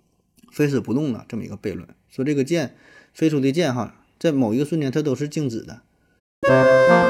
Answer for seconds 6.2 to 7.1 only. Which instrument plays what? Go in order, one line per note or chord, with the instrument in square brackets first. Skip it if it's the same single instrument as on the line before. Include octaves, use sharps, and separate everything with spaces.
[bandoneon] C#5
C3 C5
F3 A#3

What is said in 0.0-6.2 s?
，“非死不动”的这么一个悖论，说这个箭飞出的箭哈，在某一个瞬间它都是静止的，